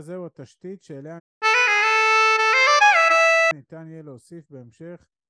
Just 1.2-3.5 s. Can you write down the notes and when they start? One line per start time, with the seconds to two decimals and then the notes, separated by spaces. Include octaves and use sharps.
1.43 A4
1.54 B4
1.67 G#4
1.82 A4
2.38 A4
2.53 C5
2.67 D5
2.81 G#5
2.95 E5
3.10 E5